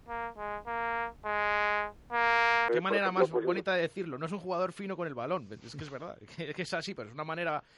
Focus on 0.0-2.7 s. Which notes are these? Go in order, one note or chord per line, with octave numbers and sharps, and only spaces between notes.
A#3
G#3
A#3
G#3
A#3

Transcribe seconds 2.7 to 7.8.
¿Qué, manera ejemplo, más pues, bonita de decirlo? No es un jugador fino con el balón. Es que es verdad. Es que es así, pero es una manera